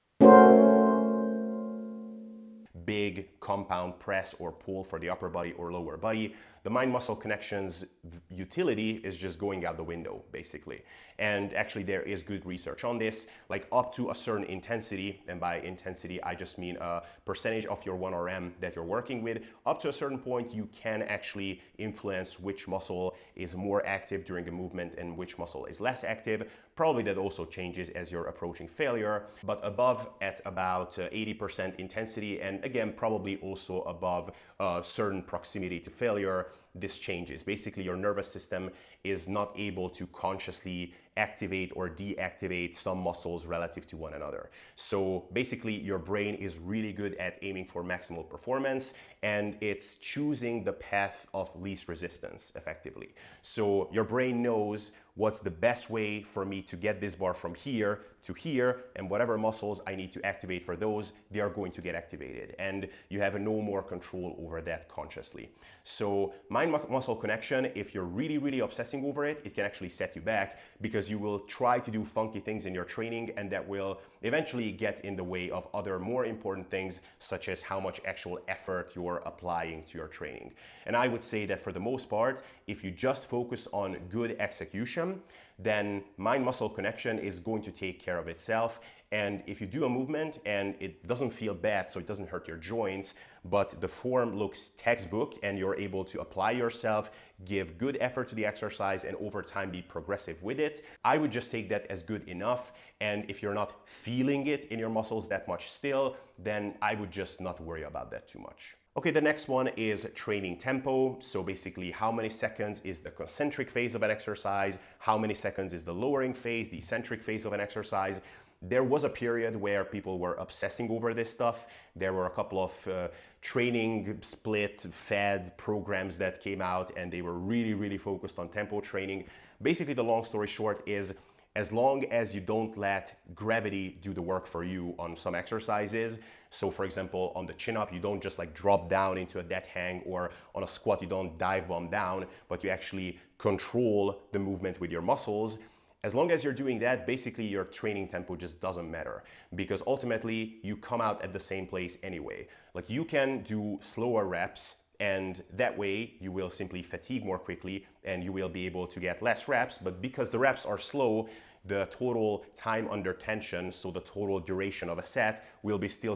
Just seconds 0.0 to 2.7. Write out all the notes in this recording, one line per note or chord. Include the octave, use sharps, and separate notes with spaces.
A3 C#4 F#4 A#4 C5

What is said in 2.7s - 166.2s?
big compound press or pull for the upper body or lower body, the mind muscle connections utility is just going out the window basically. And actually there is good research on this like up to a certain intensity and by intensity i just mean a percentage of your 1rm that you're working with. Up to a certain point you can actually influence which muscle is more active during a movement and which muscle is less active probably that also changes as you're approaching failure but above at about 80% uh, intensity and again probably also above a certain proximity to failure this changes. Basically, your nervous system is not able to consciously activate or deactivate some muscles relative to one another. So basically, your brain is really good at aiming for maximal performance and it's choosing the path of least resistance effectively. So your brain knows what's the best way for me to get this bar from here to here and whatever muscles I need to activate for those, they are going to get activated and you have no more control over that consciously. So mind muscle connection, if you're really, really obsessing over it, it can actually set you back because you will try to do funky things in your training and that will eventually get in the way of other more important things such as how much actual effort you're applying to your training. And I would say that for the most part, if you just focus on good execution, then mind muscle connection is going to take care of itself. And if you do a movement and it doesn't feel bad, so it doesn't hurt your joints, but the form looks textbook and you're able to apply yourself, give good effort to the exercise, and over time be progressive with it, I would just take that as good enough. And if you're not feeling it in your muscles that much still, then I would just not worry about that too much. Okay, the next one is training tempo. So basically, how many seconds is the concentric phase of an exercise? How many seconds is the lowering phase, the eccentric phase of an exercise? There was a period where people were obsessing over this stuff. There were a couple of uh, training split fed programs that came out and they were really, really focused on tempo training. Basically, the long story short is as long as you don't let gravity do the work for you on some exercises. So, for example, on the chin up, you don't just like drop down into a dead hang, or on a squat, you don't dive bomb down, but you actually control the movement with your muscles. As long as you're doing that, basically your training tempo just doesn't matter because ultimately you come out at the same place anyway. Like you can do slower reps and that way you will simply fatigue more quickly and you will be able to get less reps. But because the reps are slow the total time under tension so the total duration of a set will be still